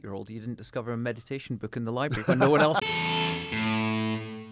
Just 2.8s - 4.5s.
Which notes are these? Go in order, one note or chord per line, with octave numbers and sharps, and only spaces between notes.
E2 A4
A2